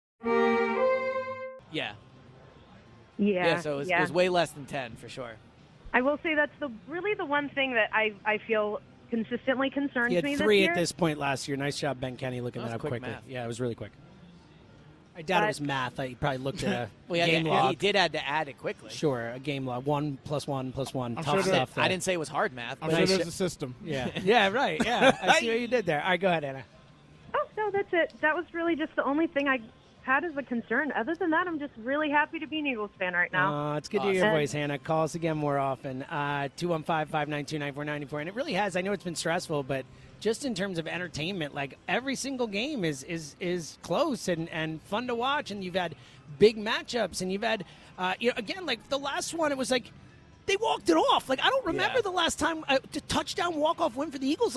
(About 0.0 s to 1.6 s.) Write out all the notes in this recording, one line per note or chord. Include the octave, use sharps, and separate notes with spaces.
A#3 G4 A#4
C5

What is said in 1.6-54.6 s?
Yeah. Yeah, Yeah. so it was, yeah. it was way less than ten for sure. I will say that's the really the one thing that I I feel consistently concerns He had me three this year. at this point last year. Nice job, Ben Kenny, looking That that up quick quickly. math. Yeah, it was really quick. I doubt it was math. I probably looked at a Well, he, game to- log. he did have to add it quickly. Sure, a game log. One plus one plus one. I'm Tough sure that- stuff. I didn't say it was hard math, I'm but sure Nice. there's a system. Yeah, yeah, right. Yeah, I see what you did there. All right, go ahead, Anna. Oh no, that's it. That was really just the only thing I had as a concern. Other than that, I'm just really happy to be an Eagles fan right now. Uh, it's good to hear your voice, Hannah. Call us again more often. Uh, 215-592-9494. And it really has. I know it's been stressful, but just in terms of entertainment, like every single game is is is close and, and fun to watch. And you've had big matchups, and you've had, uh, you know, again, like the last one, it was like they walked it off. Like I don't remember Yeah. the last time a touchdown walk off win for the Eagles.